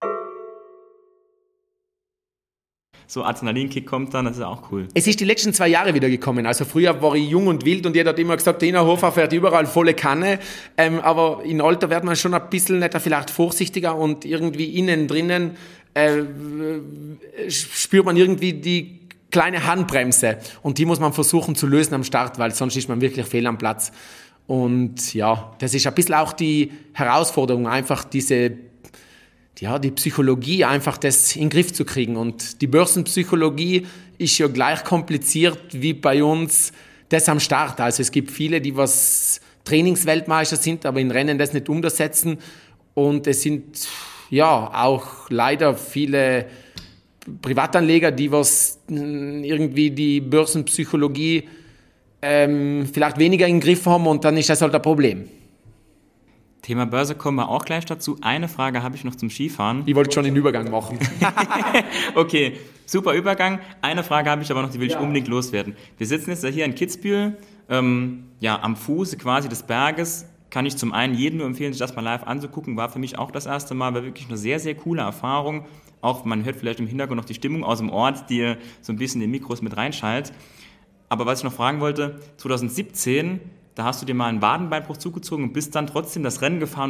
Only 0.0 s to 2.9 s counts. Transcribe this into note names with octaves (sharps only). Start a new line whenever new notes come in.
F#4 G#4 A4 B4 E5 C#6